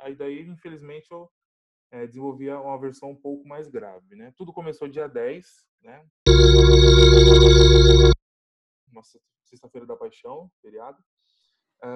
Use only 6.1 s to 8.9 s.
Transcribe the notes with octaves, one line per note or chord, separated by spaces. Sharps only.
B1 C#3 F4 F#4 A#4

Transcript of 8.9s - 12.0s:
Nossa sexta-feira da paixão, feriado.